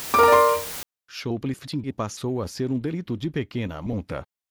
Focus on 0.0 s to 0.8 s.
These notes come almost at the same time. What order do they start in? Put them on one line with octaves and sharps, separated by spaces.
D6 A#4 A#5 D5 C6